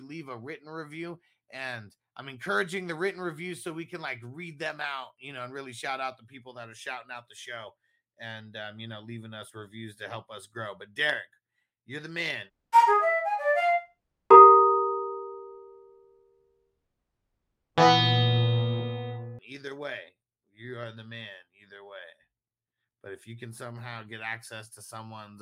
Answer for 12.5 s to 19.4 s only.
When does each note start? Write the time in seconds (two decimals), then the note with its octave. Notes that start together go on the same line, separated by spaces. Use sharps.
12.73 A#5
12.87 G#4
13.01 E5
13.25 G#5
13.39 D5
13.55 F5
14.30 G4 A#4 A#5 D#6
17.78 A#2 E3 B3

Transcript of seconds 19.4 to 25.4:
either way. You are the man either way. But if you can somehow get access to someone's